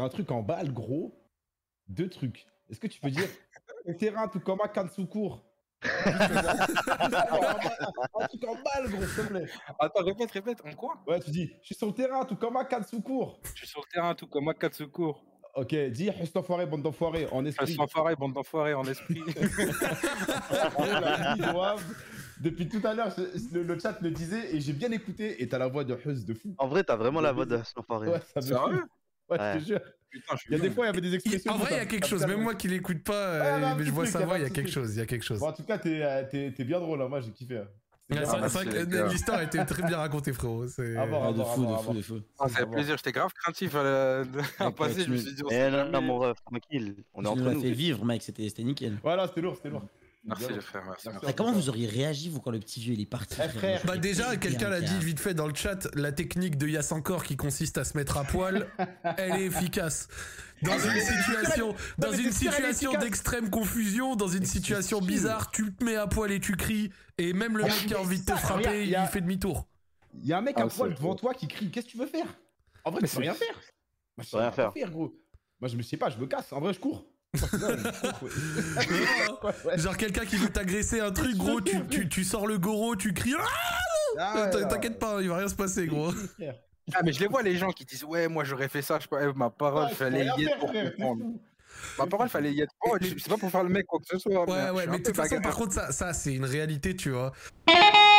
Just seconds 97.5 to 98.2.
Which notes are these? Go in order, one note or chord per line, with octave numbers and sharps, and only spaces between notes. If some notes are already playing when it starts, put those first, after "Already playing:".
E4
F4
G#4
G#4